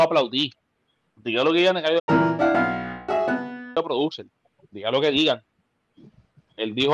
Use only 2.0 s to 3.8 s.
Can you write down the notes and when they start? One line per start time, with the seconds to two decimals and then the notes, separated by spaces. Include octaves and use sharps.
2.08 A#2 E3 A#4 A#5
2.39 D4 E4 F5 F#5
2.54 B1 B3 F5
3.08 F#4 G#4 E5
3.28 B3 F#6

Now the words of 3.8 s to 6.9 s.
de Producer, diga lo que digan. Él dijo